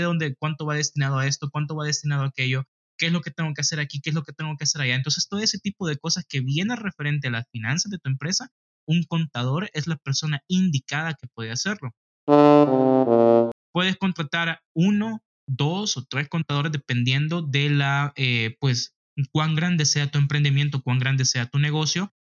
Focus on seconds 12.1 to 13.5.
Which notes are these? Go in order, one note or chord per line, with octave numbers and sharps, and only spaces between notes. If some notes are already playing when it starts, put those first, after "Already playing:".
D3
C3
A#2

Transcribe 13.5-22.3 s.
Puedes contratar uno, dos o tres contadores dependiendo de la, eh, pues, cuán grande sea tu emprendimiento, cuán grande sea tu negocio,